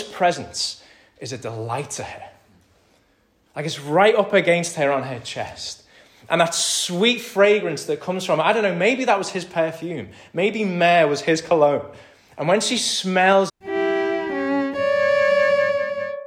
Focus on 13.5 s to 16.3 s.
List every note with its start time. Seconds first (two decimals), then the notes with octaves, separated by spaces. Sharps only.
13.65 E4 G4
14.33 C#4
14.77 C#5 D5